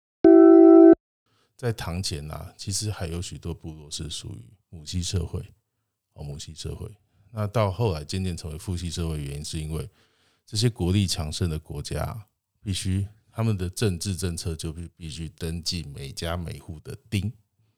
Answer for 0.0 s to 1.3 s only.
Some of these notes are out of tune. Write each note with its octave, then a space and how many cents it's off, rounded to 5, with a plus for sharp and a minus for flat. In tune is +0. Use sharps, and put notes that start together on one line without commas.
E4 +5 G4 -40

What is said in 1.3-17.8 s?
在唐前呐，其实还有许多部落是属于母系社会哦，母系社会。那到后来渐渐成为父系社会，原因是因为这些国力强盛的国家必须他们的政治政策就必必须登记每家每户的丁，